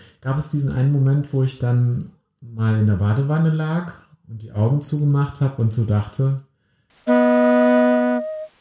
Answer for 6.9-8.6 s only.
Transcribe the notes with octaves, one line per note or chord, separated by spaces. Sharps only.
B3 D#5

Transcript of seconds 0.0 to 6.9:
gab es diesen einen Moment, wo ich dann mal in der Badewanne lag und die Augen zugemacht habe und so dachte,